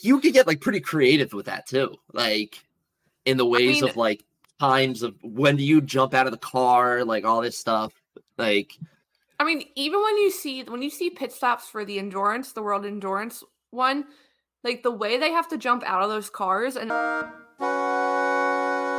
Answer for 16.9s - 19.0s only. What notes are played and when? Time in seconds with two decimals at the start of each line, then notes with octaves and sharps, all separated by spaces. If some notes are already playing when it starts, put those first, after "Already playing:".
Already playing: A#3 D#4 A#4 F5
17.60 C#4 F#4 B4 F#5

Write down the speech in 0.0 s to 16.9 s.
you could get like pretty creative with that too like in the ways mean- of like times of when do you jump out of the car like all this stuff like I mean, even when you see when you see pit stops for the endurance, the world endurance one, like the way they have to jump out of those cars and